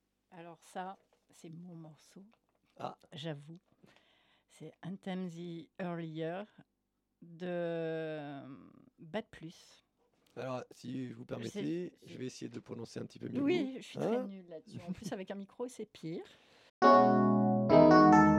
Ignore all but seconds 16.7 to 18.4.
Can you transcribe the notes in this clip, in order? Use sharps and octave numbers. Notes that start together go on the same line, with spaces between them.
B2 G#3 C#4 E4 F#4
E2 D#3 G#3 D#4 E4
F#4
A4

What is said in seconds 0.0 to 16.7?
Alors ça, c'est mon morceau. Ah. J'avoue. C'est Anthem the Earlier de euh, Bad Plus. Alors, si vous permettez, je vais essayer de prononcer un petit peu mieux. Oui, je suis Hein très nulle là-dessus. En plus, avec un micro, c'est pire.